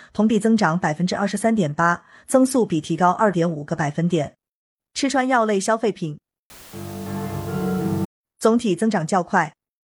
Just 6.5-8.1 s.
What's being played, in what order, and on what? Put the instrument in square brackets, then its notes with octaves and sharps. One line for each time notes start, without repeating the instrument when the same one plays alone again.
[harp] G1
G1 D4 A4 C5
G1 C#2 C6
C#2 D3 F#3 E4 A#4 F6
E4
G2 B2 E3 G3 B3 D4